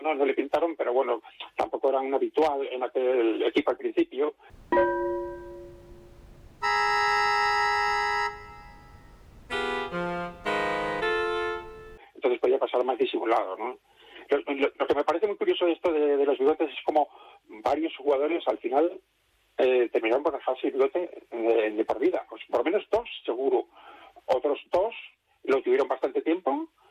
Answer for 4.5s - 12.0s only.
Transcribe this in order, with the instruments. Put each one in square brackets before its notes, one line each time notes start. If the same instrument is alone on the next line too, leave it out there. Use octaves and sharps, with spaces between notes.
[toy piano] F4 C#5
[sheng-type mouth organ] G#4 A#5 B5 E6
[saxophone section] B3 F4 G4 G#4 B4
F3
D#3 F3 G#3 G#4 B4
F4 A4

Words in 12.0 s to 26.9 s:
entonces podía pasar más disimulado, ¿no? Lo, que me parece muy curioso de esto de, los bigotes es como varios jugadores al final eh, terminaron por dejarse el bigote eh, de por vida, pues por lo menos dos seguro, otros dos lo tuvieron bastante tiempo,